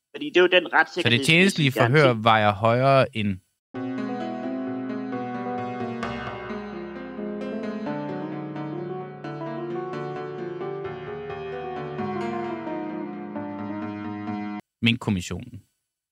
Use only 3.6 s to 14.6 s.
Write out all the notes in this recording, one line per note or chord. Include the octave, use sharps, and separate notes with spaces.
B2 C4
G#3
B3
E4
C4 E4
B2
G#3
B2 B3
G3
B3
B2
B2 A#3
C2
C2
G#3
F3
C4
F3 G#3
C4
A3
G#3
D3 D4
F#3
D#4
D3
D3 D#4
F4
F#3
F#4
F#3
D3 E4
E4
A#3
F4
F3
F#4
D3
D3
F3
D3 G4
D#2 F#4
D#2 G#4
D#2 G4
B3
F#4
D3
G#2 F#4
F4
A#3
F4
A#3
E4
F3 D#4
F3 D#4
D4
F3
G#2 D4
G#2
D#4
G#2
G#2
G#2